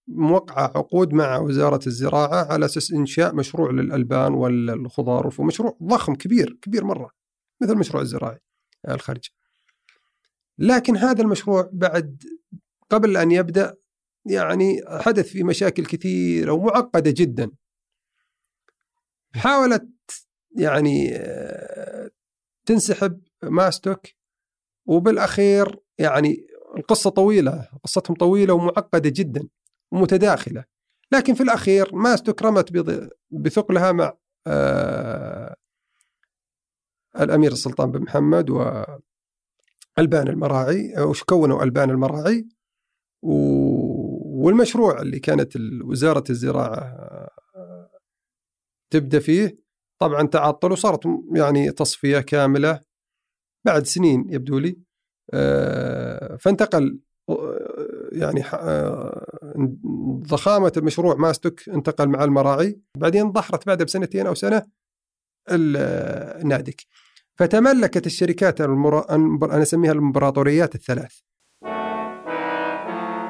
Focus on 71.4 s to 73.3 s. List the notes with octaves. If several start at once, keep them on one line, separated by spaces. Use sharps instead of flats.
G#1 F#2 A3 F#4
C2 E3 D#4 B4
A2 F3 F#3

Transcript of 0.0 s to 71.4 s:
موقعة عقود مع وزارة الزراعة على أساس إنشاء مشروع للألبان والخضار ومشروع ضخم كبير كبير مرة مثل المشروع الزراعي الخارج لكن هذا المشروع بعد قبل أن يبدأ يعني حدث في مشاكل كثيرة ومعقدة جدا. حاولت يعني تنسحب ماستوك وبالأخير يعني القصة طويلة قصتهم طويلة ومعقدة جدا ومتداخله لكن في الأخير ما استكرمت بثقلها مع آه الأمير السلطان بن محمد والبان المراعي وش كونوا البان المراعي. والمشروع اللي كانت ال- وزارة الزراعة آه، تبدأ فيه. طبعا تعطل وصارت يعني تصفية كاملة. بعد سنين يبدو لي. فانتقل. آه، يعني ح- آه، ضخامة المشروع ماستك انتقل مع المراعي. بعدين ظهرت بعدها بسنتين أو سنة ال- آه، النادك فتملكت الشركات المرا... أنا أسميها الامبراطوريات الثلاث.